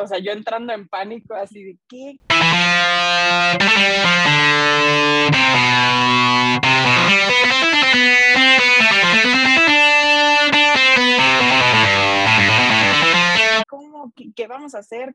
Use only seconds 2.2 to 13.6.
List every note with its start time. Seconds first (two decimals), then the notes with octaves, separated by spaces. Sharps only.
2.31 E3
2.42 E3
2.53 F3
3.61 G3
3.68 A3
3.77 G3
4.04 F3
4.26 D3
5.34 C3
5.55 B2
6.64 C3
6.86 B2
6.96 F3
7.08 G3
7.29 B3
7.45 B3
7.51 C4
7.62 E4
7.73 D4
7.83 C4
7.94 B3
8.37 C4
8.59 B3
8.80 A3
8.92 G3
9.02 F3
9.13 A3
9.24 B3
9.34 C4
9.45 C4
9.56 E4
9.67 D4
10.54 D4
10.76 C4
10.97 B3
11.19 C3
11.41 B2
11.52 C3
11.62 B2
11.74 A2
11.83 G2
12.27 A2
12.38 G2
12.49 A2
12.59 B2
12.71 A2
12.81 G2
12.92 D3
13.03 E3
13.14 F3
13.36 A3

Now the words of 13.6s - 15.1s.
¿Cómo? ¿Qué, vamos a hacer?